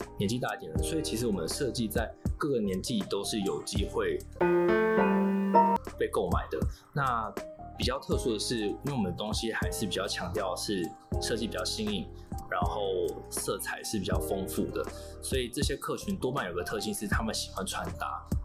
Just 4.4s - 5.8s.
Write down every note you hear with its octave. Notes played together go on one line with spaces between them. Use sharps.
F3 C5 F5 A5
A3
G3 C5 F5 A5
F4 A#4 E5 A#5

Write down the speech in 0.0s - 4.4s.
年纪大一点的，所以其实我们的设计在各个年纪都是有机会